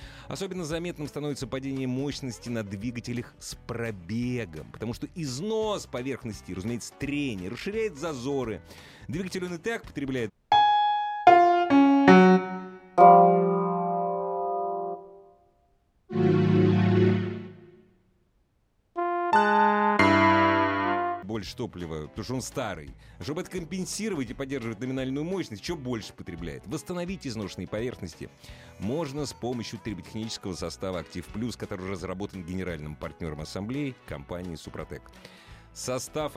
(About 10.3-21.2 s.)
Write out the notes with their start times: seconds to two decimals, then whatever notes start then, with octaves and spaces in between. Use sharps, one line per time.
10.52 G#5
11.27 F4
11.70 C#4
12.08 F#3
12.98 F3 G3
16.08 G#2 D#3 F#3 A3 F4 F#4
18.97 F4
19.33 G#3 A5 F#6
19.99 G2 E4 C7
20.84 F4